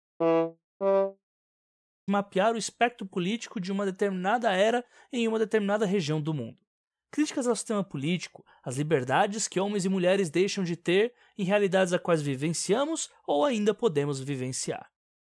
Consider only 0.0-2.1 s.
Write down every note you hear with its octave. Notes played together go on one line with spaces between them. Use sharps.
E3
G3